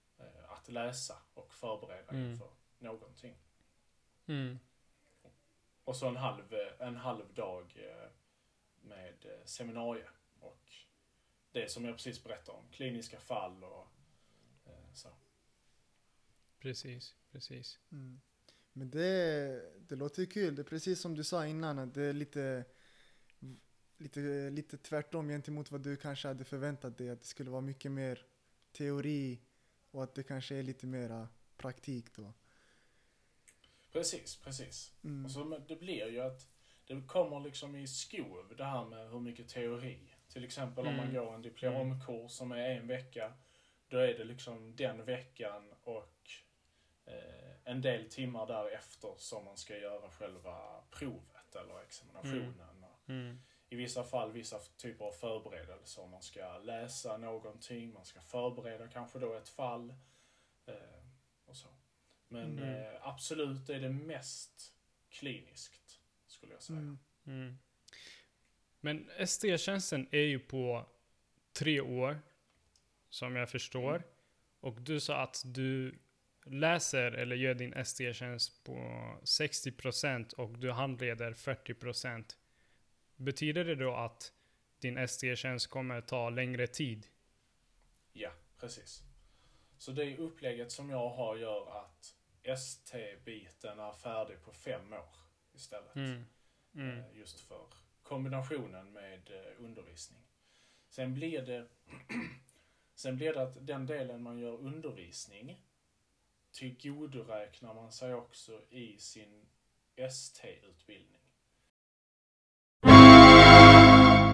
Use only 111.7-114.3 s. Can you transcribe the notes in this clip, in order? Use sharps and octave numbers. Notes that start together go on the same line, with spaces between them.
G#1 C4 E4 F5 C#6